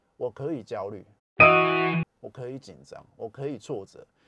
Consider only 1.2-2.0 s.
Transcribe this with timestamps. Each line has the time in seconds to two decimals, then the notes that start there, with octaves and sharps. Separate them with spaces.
1.40 E3 F#4 D#5 E5 D7 D#7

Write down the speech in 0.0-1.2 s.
我可以焦虑，